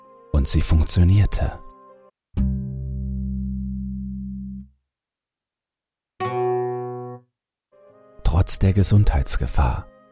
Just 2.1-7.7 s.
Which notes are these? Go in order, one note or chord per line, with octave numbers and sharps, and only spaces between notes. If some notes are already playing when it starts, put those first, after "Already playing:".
C2 G3
B2 F#4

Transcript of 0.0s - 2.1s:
und sie funktionierte.